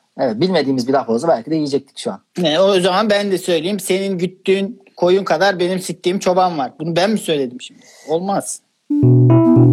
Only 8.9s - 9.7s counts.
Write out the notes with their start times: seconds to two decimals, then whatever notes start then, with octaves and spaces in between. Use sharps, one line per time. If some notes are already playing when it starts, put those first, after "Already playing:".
Already playing: D4
9.03 B2
9.30 E4
9.45 B3
9.56 B2 D4